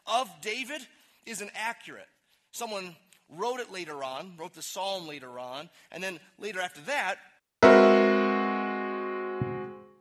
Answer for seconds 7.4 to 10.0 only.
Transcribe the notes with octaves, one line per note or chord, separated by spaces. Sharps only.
G#3 C4 F#4 A#4 B4 E5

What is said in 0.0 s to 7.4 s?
of David, isn't accurate. Someone wrote it later on, wrote the psalm later on, and then later after that,